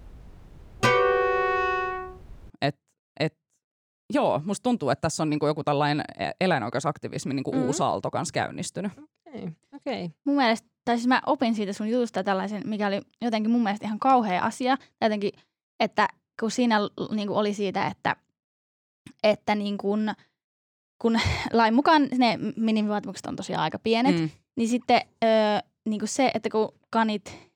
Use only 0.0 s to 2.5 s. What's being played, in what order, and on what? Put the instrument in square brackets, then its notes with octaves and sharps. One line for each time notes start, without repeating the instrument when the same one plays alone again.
[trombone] F#4 [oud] G4 B4 C#5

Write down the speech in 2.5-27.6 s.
Et, et, joo, musta tuntuu, että tässä on niin kuin joku tällainen eläinoikeusaktivismi niin kuin Mhm. mm. uusi aalto kanssa käynnistynyt. Okei, okei. Mun mielestä, tai siis mä opin siitä sun jutusta tällaisen, mikä oli jotenkin mun mielestä ihan kauhea asia. Jotenkin, että kun siinä niin kuin oli siitä, että, että niin kuin, kun lain mukaan ne minimivaatimukset on tosiaan aika pienet, Mm. niin sitten öö, niin kuin se, että kun kanit